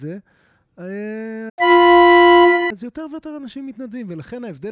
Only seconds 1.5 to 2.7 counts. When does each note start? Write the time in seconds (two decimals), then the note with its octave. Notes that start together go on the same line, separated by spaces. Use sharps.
1.60 F4 B5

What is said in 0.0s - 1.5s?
זה. אה,